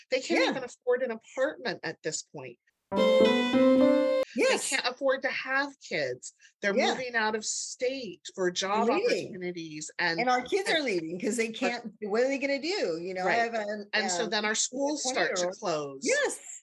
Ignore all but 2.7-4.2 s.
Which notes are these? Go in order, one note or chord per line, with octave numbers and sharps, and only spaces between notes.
G3
A3 C5
A3
B3 B4
C4 C5
C4
D4 C5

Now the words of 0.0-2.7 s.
They can't Yeah. even afford an apartment at this point.